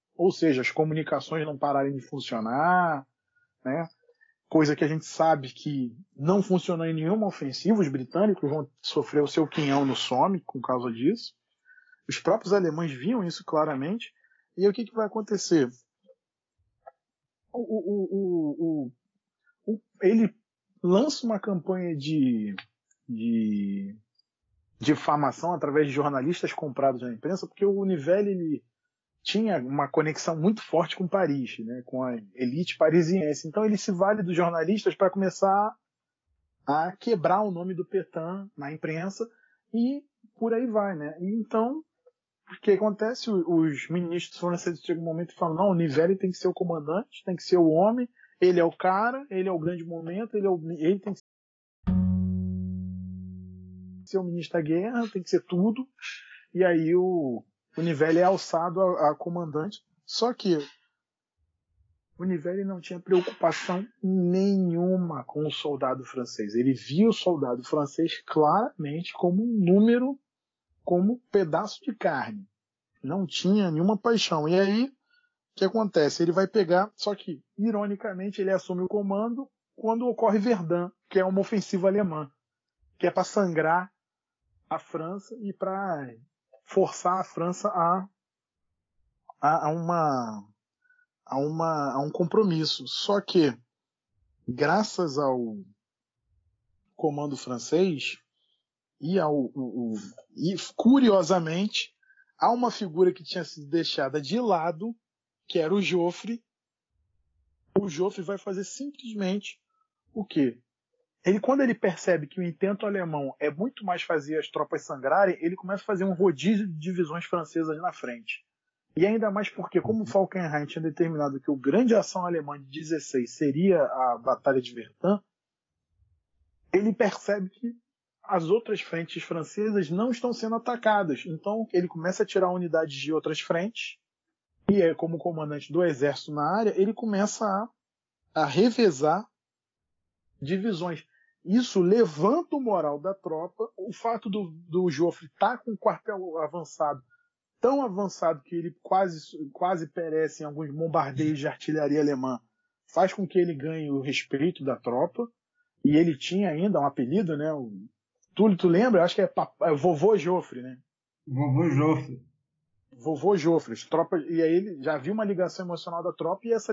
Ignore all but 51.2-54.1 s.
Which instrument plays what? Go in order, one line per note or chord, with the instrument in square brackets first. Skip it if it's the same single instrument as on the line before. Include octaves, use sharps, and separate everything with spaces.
[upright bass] F#2 F#3